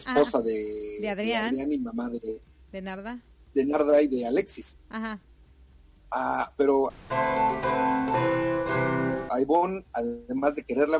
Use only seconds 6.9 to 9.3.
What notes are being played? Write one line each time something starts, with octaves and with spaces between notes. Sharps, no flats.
D3 A3 C4 C5
B4
A4
G4
D3 A3 C4 B4
A4
C3 E3 C4 B4
C3 E3 G3 C4